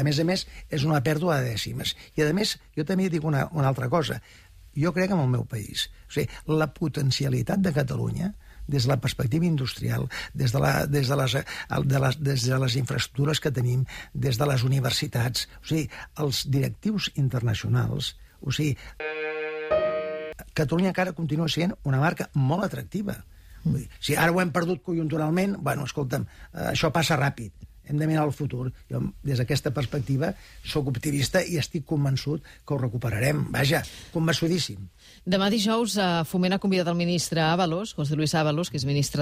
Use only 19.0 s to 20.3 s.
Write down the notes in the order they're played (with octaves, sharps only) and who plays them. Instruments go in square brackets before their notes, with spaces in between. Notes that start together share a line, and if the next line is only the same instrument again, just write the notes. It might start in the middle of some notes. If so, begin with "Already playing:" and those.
Already playing: [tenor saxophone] D#3
[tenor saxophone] D#3 [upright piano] D#5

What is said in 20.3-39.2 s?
Catalunya encara continua sent una marca molt atractiva. Dir, si ara ho hem perdut conjunturalment, bueno, escolta'm, eh, això passa ràpid. hem de mirar al futur. Jo, des d'aquesta perspectiva, sóc optimista i estic convençut que ho recuperarem. Vaja, convençudíssim. Demà dijous, eh, Foment ha convidat el ministre Ábalos, José Luis Ábalos, que és ministre